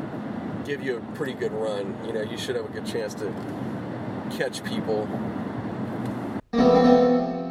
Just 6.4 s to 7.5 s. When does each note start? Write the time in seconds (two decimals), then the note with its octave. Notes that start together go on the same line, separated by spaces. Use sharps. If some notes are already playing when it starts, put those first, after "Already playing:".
6.53 A#3
6.58 C3 F3 A3 B3
6.75 C4
6.84 A3 B3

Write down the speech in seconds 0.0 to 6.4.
give you a pretty good run. You know, you should have a good chance to catch people.